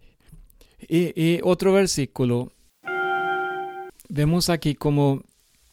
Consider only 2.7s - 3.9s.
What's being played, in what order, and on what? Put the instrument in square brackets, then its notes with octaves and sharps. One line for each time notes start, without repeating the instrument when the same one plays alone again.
[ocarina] F#4 [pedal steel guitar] F5 [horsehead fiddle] G5